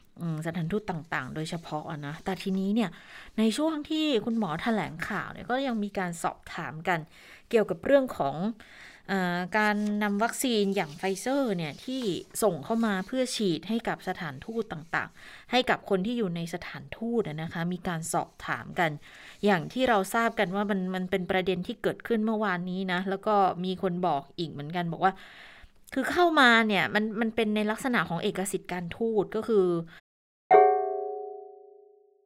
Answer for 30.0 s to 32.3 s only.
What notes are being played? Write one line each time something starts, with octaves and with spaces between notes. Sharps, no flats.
G4 G#4 C#5 E5 F#5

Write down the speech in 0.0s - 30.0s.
สถานทูตต่างๆ โดยเฉพาะนะ แต่ทีนี้เนี่ยในช่วงที่คุณหมอแถลงข่าวเนี่ยก็ยังมีการสอบถามกันเกี่ยวกับเรื่องของอการนำวัคซีนอย่างไฟเซอร์เนี่ยที่ส่งเข้ามาเพื่อฉีดให้กับสถานทูตต่างๆ ให้กับคนที่อยู่ในสถานทูตนะคะ มีการสอบถามกันอย่างที่เราทราบกันว่ามันมันเป็นประเด็นที่เกิดขึ้นเมื่อวานนี้นะ แล้วก็มีคนบอกอีกเหมือนกันบอกว่าคือเข้ามาเนี่ยมันมันเป็นในลักษณะของเอกสิทธิ์การทูตก็คือ